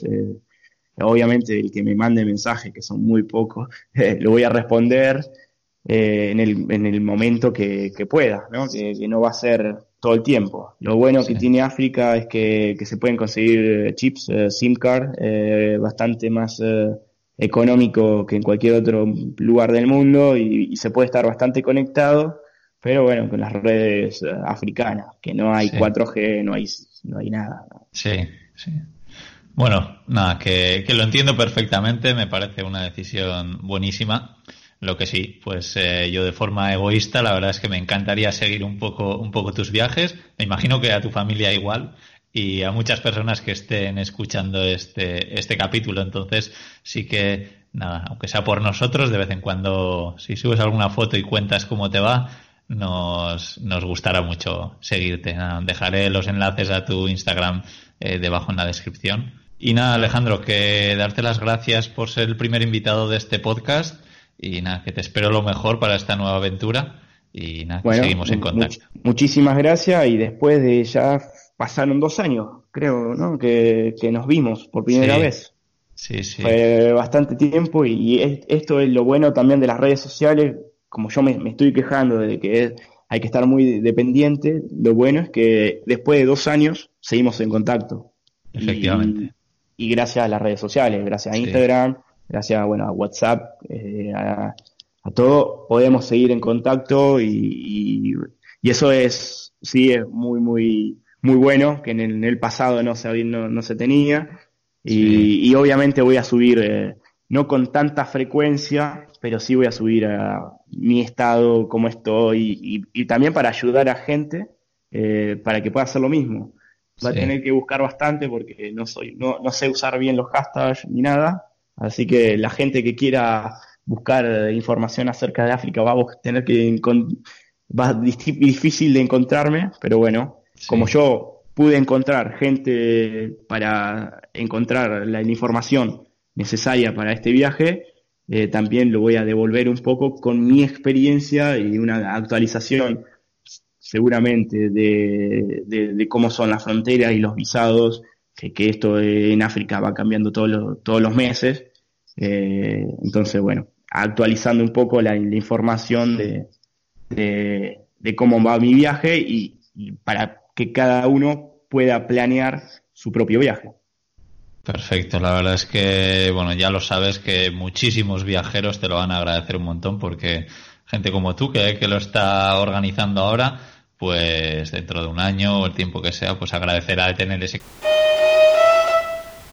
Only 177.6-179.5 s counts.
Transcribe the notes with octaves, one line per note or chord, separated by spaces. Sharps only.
D#5
D#5
E5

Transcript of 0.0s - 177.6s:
Eh, obviamente el que me mande mensajes, que son muy pocos, eh, lo voy a responder en, el, en el momento que, que pueda, ¿no? Que, que, no va a ser todo el tiempo. Lo bueno que tiene África es que, se pueden conseguir chips, SIM card, bastante más económico que en cualquier otro lugar del mundo y, se puede estar bastante conectado, pero bueno, con las redes eh, africanas, que no hay 4G, no hay, no hay nada. Sí, sí. Bueno, nada, que, que, lo entiendo perfectamente, me parece una decisión buenísima. Lo que sí, pues eh, yo de forma egoísta, la verdad es que me encantaría seguir un poco, un poco tus viajes. Me imagino que a tu familia igual y a muchas personas que estén escuchando este, este capítulo. Entonces, sí que, nada, aunque sea por nosotros, de vez en cuando, si subes alguna foto y cuentas cómo te va, nos, nos gustará mucho seguirte. dejaré los enlaces a tu Instagram eh, debajo en la descripción. Y nada, Alejandro, que darte las gracias por ser el primer invitado de este podcast y nada, que te espero lo mejor para esta nueva aventura y nada, seguimos en contacto. muchísimas gracias y después de ya pasaron dos años, creo, ¿no? Que, nos vimos por primera vez. Sí, sí. Fue bastante tiempo y, esto es lo bueno también de las redes sociales, como yo me, estoy quejando de que hay que estar muy dependiente, lo bueno es que después de dos años seguimos en contacto. Efectivamente. Y, gracias a las redes sociales, gracias a Instagram, gracias bueno, a WhatsApp, eh, a, todo, podemos seguir en contacto y, y, eso es, sí, es muy, muy, muy bueno, que en el, pasado no se, no, se tenía. Y, obviamente voy a subir, eh, no con tanta frecuencia, pero sí voy a subir a mi estado, cómo estoy, y, también para ayudar a gente eh, para que pueda hacer lo mismo. Va a tener que buscar bastante porque no soy, no, no sé usar bien los hashtags ni nada. Así que la gente que quiera buscar información acerca de África va a tener que va difícil de encontrarme, pero bueno, como yo pude encontrar gente para encontrar la, información necesaria para este viaje, eh, también lo voy a devolver un poco con mi experiencia y una actualización seguramente de, cómo son las fronteras y los visados, que, esto en África va cambiando todos los, todos los meses. Eh, entonces, bueno, actualizando un poco la, información de, de, cómo va mi viaje y, y para que cada uno pueda planear su propio viaje. Perfecto, la verdad es que, bueno, ya lo sabes que muchísimos viajeros te lo van a agradecer un montón porque gente como tú que, que lo está organizando ahora, pues dentro de un año o el tiempo que sea, pues agradecerá de tener ese